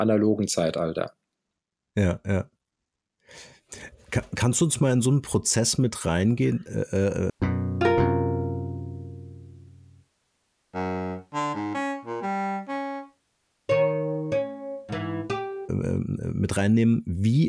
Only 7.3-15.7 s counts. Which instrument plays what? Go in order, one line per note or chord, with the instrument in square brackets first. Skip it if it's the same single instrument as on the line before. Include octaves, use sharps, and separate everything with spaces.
[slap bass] F#2 B2
[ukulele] F4 A#4
[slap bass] F#2 C3
[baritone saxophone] F#2
D3
G#2
C#4
A#2
G3
C#4
[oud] D#3 C#5
C#4
G#2 E3
G4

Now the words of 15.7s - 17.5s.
äh, mit reinnehmen, wie